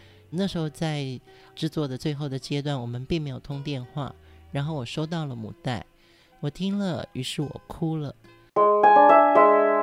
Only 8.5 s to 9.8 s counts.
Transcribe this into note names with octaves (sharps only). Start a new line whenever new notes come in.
G#3
G#5
D4
E5
G#3 E5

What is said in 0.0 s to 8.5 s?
那时候在制作的最后的阶段，我们并没有通电话。然后我收到了母带，我听了，于是我哭了。